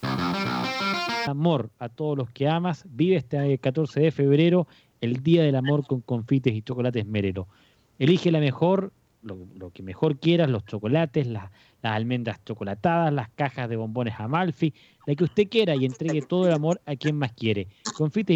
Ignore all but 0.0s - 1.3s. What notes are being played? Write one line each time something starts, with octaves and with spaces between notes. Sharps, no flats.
C2
F2
G3
B1
C4
G3
F4
A#3